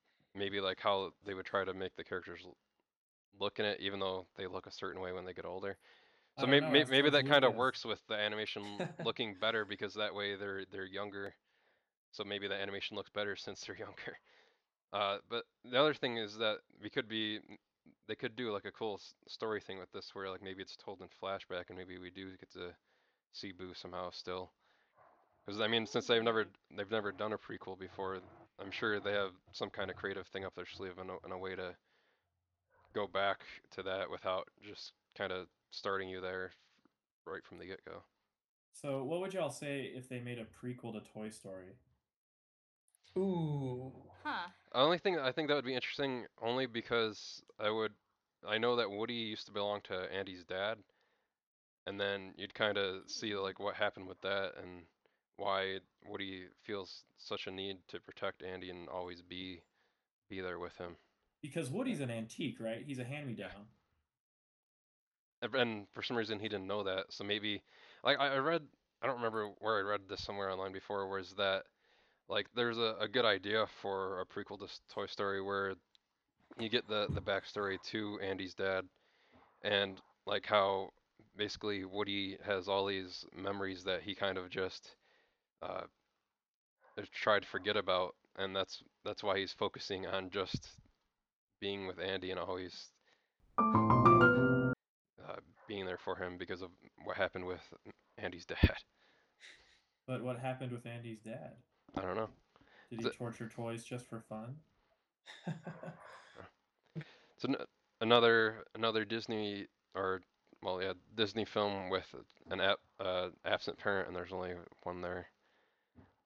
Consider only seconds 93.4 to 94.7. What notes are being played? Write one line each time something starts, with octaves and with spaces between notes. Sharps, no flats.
A3 D6
A2 C6
B1 C6
F3 D6
B3 F6
C3